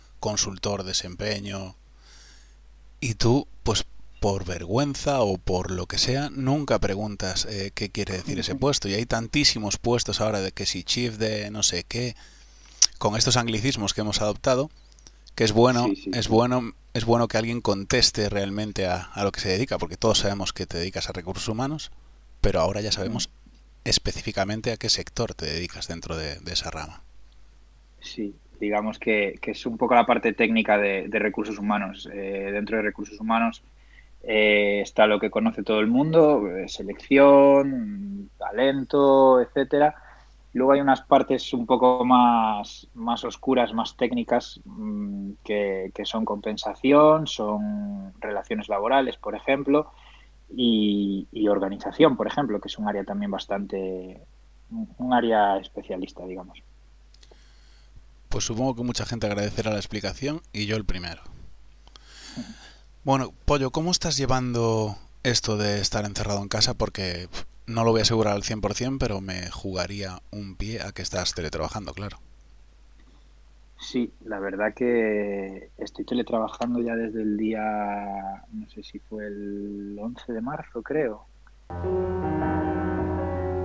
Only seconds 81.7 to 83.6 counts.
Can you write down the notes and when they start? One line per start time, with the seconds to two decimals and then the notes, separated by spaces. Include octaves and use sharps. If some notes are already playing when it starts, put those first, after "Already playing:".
Already playing: F2
81.84 F#3
82.03 F#3
82.23 D#3
82.41 F2
82.60 F#3
82.79 F#3
82.98 F2
83.18 C#4
83.36 F#4